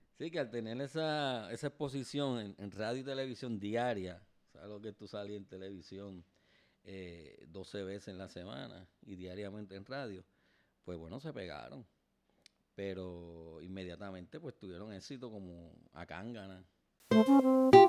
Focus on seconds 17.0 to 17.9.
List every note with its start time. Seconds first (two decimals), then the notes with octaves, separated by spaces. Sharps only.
17.11 A3 C5
17.27 C#4
17.42 C4
17.73 F4 G4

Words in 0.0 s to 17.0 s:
Sí, que al tener esa, esa exposición en, en radio y televisión diaria, o sea, lo que tú salías en televisión eh, 12 veces en la semana y diariamente en radio, pues bueno, se pegaron. Pero inmediatamente pues tuvieron éxito como Acángana,